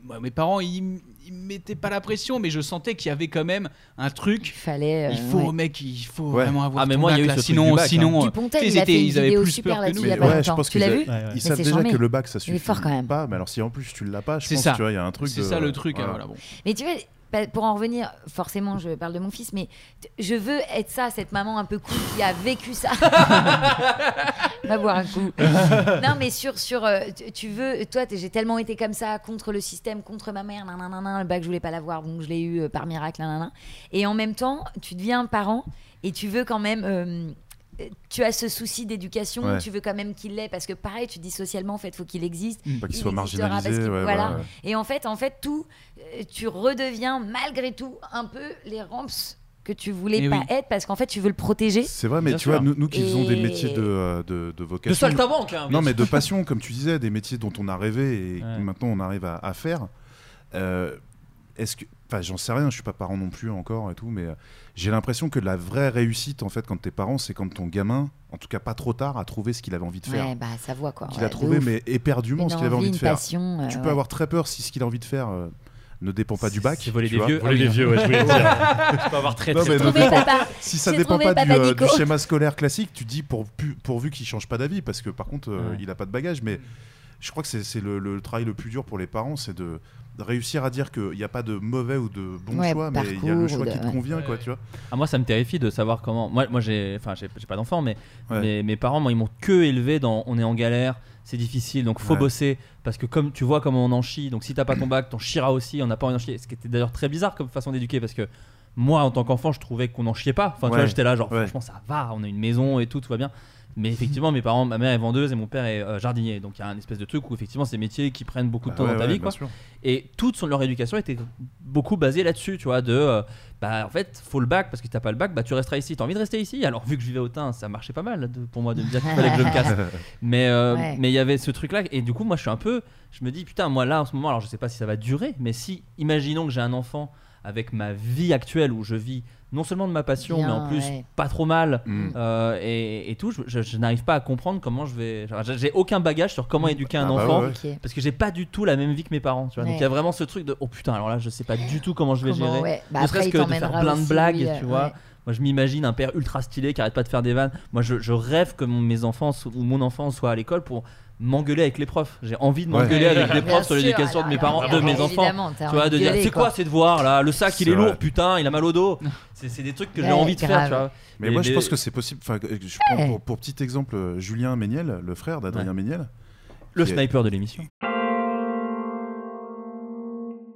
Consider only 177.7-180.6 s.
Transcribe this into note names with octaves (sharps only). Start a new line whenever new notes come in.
A3 A#3 G4 C5 F5